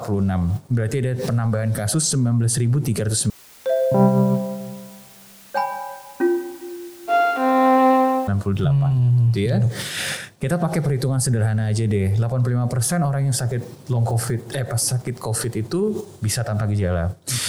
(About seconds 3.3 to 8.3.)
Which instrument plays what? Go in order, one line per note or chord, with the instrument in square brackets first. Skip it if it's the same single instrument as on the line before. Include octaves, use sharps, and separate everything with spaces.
[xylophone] C5 E5
[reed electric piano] C3 G3
[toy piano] C#5 G5 G#5 B5
C#4 F4
[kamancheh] F5
C4